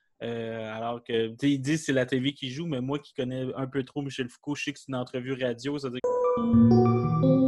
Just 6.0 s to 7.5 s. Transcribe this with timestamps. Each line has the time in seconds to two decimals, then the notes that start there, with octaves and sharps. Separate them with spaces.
6.04 B4
6.24 D6
6.37 A#3
6.53 A#2
6.71 F#4
6.85 D6
7.03 D#3
7.23 C4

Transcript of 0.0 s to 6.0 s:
Euh, alors que, tu sais, ils disent que c'est la TV qui joue, mais moi qui connais un peu trop Michel Foucault, je sais que c'est une entrevue radio, c'est-à-dire